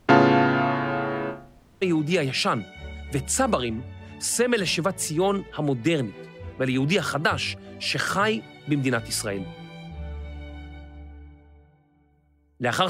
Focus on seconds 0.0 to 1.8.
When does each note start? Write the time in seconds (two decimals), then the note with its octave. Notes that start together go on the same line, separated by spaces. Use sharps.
0.09 A2 C#3 B3 F4 F5 A5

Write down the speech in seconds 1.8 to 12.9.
היהודי הישן, וצברים, סמל לשיבת ציון המודרנית, וליהודי החדש שחי במדינת ישראל. לאחר